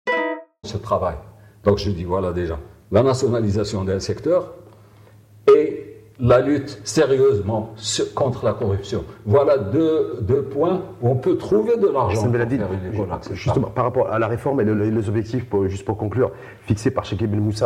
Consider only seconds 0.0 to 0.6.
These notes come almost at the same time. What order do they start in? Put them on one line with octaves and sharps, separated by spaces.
B4 E4 D#4